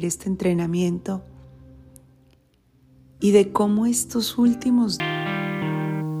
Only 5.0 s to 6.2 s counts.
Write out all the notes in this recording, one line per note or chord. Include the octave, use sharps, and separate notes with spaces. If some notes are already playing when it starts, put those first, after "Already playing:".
Already playing: D#3 F4 G4
G3
D#3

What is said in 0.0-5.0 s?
este entrenamiento y de cómo estos últimos